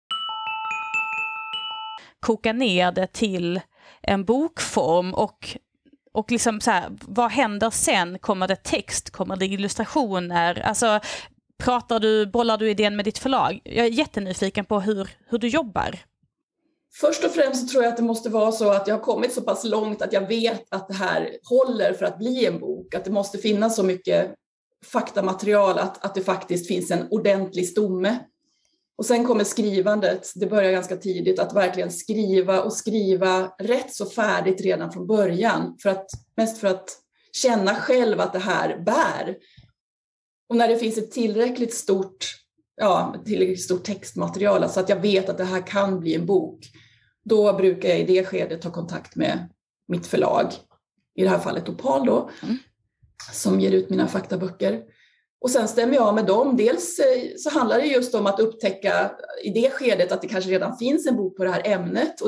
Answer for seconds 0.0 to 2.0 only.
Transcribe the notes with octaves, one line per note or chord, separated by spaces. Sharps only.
E6 F#7
A5
A5 E7
E6
D#7
E6
E7
A5
D#7
A5 E7
E6
E6 F#7
A5